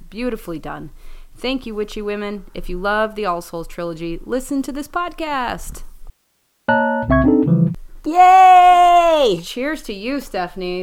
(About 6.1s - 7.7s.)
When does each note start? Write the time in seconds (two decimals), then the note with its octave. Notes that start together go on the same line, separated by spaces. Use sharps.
6.68 A#3 C#5 D#5 A5 A#5 F#6
7.08 C2 C#3 C4 E5 C#6 G#6
7.24 C4 D4 D#4 A4
7.46 C#3 E3 F3 G3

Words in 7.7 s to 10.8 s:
Yay! Cheers to you, Stephanie.